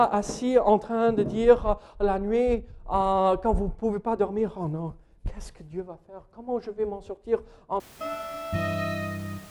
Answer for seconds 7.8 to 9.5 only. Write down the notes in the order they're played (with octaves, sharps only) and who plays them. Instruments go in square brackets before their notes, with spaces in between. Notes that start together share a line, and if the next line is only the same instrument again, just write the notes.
[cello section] D4 [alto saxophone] E5
[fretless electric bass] G2 E3 [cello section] D#5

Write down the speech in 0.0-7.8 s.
assis en train de dire la nuit, euh, quand vous ne pouvez pas dormir, oh non, qu'est-ce que Dieu va faire? Comment je vais m'en sortir en